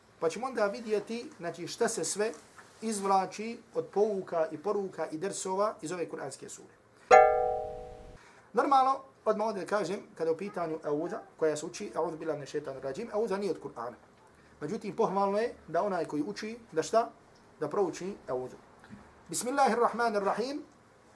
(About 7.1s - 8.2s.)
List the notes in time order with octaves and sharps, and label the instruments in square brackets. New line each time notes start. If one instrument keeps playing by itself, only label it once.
[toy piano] A4 B4 D5 D#5 F#5 G5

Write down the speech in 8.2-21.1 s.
Normalno, odmah ovdje kažem, kada u pitanju Auza, koja se uči, Auza bila ne šetan rađim, Auza nije od Kur'ana. Međutim, pohvalno je da onaj koji uči, da šta? Da prouči Auzu. Bismillahirrahmanirrahim.